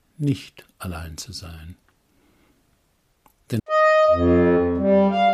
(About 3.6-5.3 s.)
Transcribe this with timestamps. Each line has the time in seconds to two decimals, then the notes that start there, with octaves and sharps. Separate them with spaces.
3.69 D#5
4.11 F2
4.77 G3
5.11 F5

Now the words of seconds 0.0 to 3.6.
nicht allein zu sein. Denn